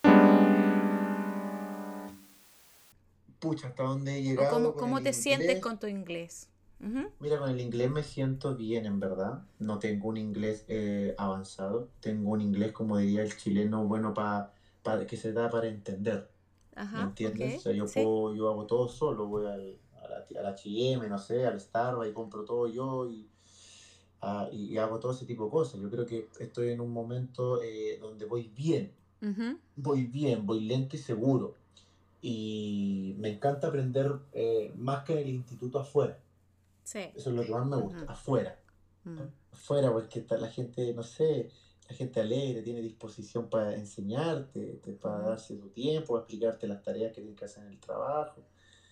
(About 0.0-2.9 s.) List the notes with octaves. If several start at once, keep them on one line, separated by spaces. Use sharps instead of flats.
G3 G#3 B3 C#4 D4